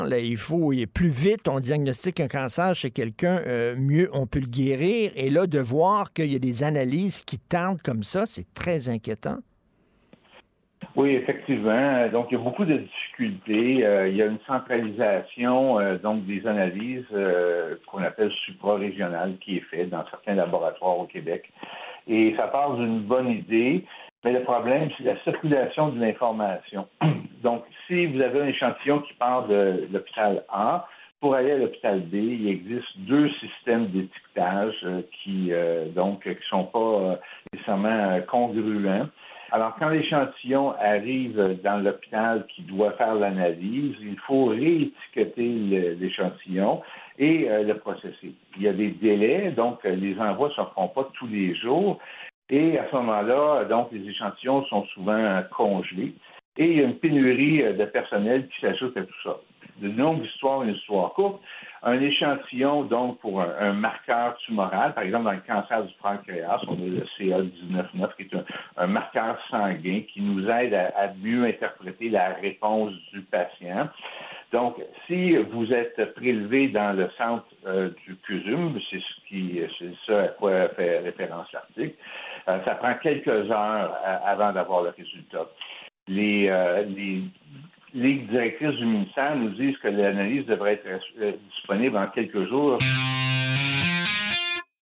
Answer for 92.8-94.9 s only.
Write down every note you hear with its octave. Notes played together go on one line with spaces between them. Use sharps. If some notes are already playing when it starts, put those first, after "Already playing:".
C3
C#3
F3
G#3
F4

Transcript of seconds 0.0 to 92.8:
Là. Il faut, plus vite on diagnostique un cancer chez quelqu'un, euh, mieux on peut le guérir. Et là, de voir qu'il y a des analyses qui tardent comme ça, c'est très inquiétant. Oui, effectivement. Donc, il y a beaucoup de difficultés. Euh, il y a une centralisation euh, donc des analyses euh, qu'on appelle supra-régionales qui est faite dans certains laboratoires au Québec. Et ça part d'une bonne idée, mais le problème, c'est la circulation de l'information. Donc, si vous avez un échantillon qui part de l'hôpital A, pour aller à l'hôpital B, il existe deux systèmes d'étiquetage qui donc qui sont pas nécessairement congruents. Alors, quand l'échantillon arrive dans l'hôpital qui doit faire l'analyse, il faut réétiqueter l'échantillon et euh, le processer. Il y a des délais, donc euh, les envois ne se font pas tous les jours. Et à ce moment-là, donc, les échantillons sont souvent congelés. Et il y a une pénurie euh, de personnel qui s'ajoute à tout ça. De longue histoire, une histoire courte. Un échantillon, donc, pour un, marqueur tumoral, par exemple, dans le cancer du pancréas, on a le CA199, qui est un, marqueur sanguin qui nous aide à, mieux interpréter la réponse du patient. Donc, si vous êtes prélevé dans le centre euh, du CUSUM, c'est ce qui, c'est ça à quoi fait référence l'article, euh, ça prend quelques heures avant d'avoir le résultat les, euh, les ligues directrices du ministère nous disent que l'analyse devrait être euh, disponible en quelques jours.